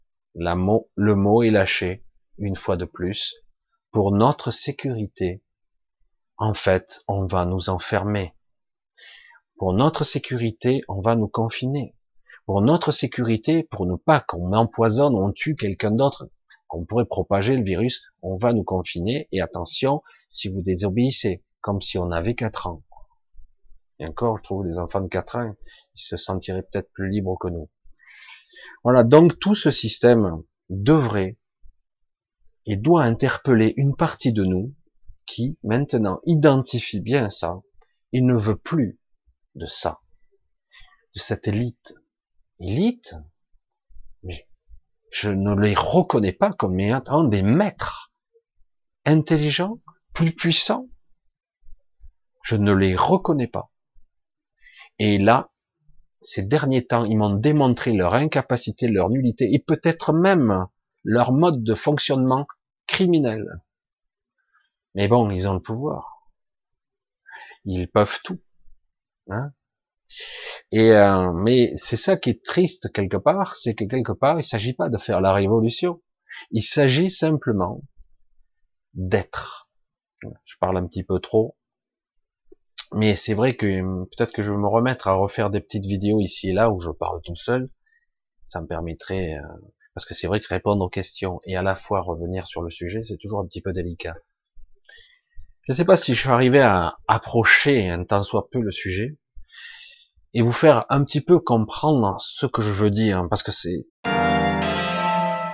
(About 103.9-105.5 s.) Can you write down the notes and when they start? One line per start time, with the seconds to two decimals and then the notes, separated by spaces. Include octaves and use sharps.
104.05 E2 D3 G3 A#4 F5
104.62 F3 E5
104.94 D#5 A5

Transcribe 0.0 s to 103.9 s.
La le mot est lâché, une fois de plus. Pour notre sécurité, en fait, on va nous enfermer. Pour notre sécurité, on va nous confiner. Pour notre sécurité, pour ne pas qu'on empoisonne, on tue quelqu'un d'autre, qu'on pourrait propager le virus, on va nous confiner. Et attention, si vous désobéissez, comme si on avait quatre ans. Et encore, je trouve les enfants de 4 ans, se sentiraient peut-être plus libres que nous. Voilà, donc tout ce système devrait et doit interpeller une partie de nous qui, maintenant, identifie bien ça. Il ne veut plus de ça, de cette élite. Élite, je ne les reconnais pas comme étant des maîtres intelligents, plus puissants. Je ne les reconnais pas. Et là, ces derniers temps, ils m'ont démontré leur incapacité, leur nullité, et peut-être même leur mode de fonctionnement criminel. Mais bon, ils ont le pouvoir. Ils peuvent tout. Hein et euh, mais c'est ça qui est triste quelque part, c'est que quelque part, il s'agit pas de faire la révolution. Il s'agit simplement d'être. Je parle un petit peu trop, mais c'est vrai que peut-être que je vais me remettre à refaire des petites vidéos ici et là où je parle tout seul. Ça me permettrait, euh, parce que c'est vrai que répondre aux questions et à la fois revenir sur le sujet, c'est toujours un petit peu délicat. Je ne sais pas si je suis arrivé à approcher un tant soit peu le sujet et vous faire un petit peu comprendre ce que je veux dire, parce que c'est